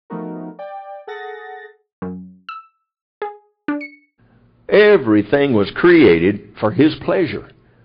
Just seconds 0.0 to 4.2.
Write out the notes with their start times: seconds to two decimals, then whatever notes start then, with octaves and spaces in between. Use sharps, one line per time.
0.10 F3 A3 B3 D#4 F#4 A#4
0.59 D5 G5
1.07 G#4 A4 F#5 A6 A#6
2.02 F#2
2.49 E6
3.22 G#4
3.68 D4
3.81 C#7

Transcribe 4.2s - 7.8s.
Everything was created for His pleasure.